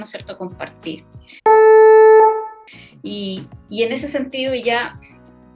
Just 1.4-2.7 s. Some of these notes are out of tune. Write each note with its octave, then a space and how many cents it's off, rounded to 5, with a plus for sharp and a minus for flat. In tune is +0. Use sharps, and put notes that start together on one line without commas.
A4 -10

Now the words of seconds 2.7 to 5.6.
Y, y en ese sentido ya